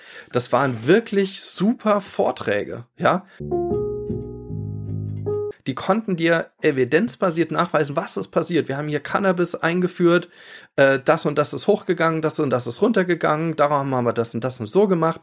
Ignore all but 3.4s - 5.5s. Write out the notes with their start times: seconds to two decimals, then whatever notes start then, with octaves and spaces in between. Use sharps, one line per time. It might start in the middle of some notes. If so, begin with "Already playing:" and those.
Already playing: D2
3.51 F4
3.70 B1 G#4
4.09 B1
4.48 G#1
4.87 G#1
5.26 G#4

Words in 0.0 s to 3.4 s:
das waren wirklich super Vorträge, ja.